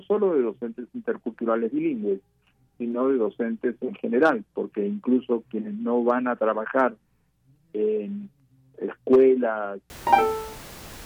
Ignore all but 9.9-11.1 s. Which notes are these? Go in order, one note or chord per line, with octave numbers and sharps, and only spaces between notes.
A#5
G5
A4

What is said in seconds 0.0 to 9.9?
solo de docentes interculturales bilingües, sino de docentes en general, porque incluso quienes no van a trabajar en escuelas